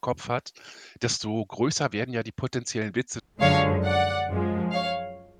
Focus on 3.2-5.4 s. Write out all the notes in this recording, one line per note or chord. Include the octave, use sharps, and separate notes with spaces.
F#2 D3 F3 G#3 C#5 F5
D5 F#5
F#2 F3 G#3
C#5 F5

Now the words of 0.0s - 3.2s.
Kopf hat, desto größer werden ja die potenziellen Witze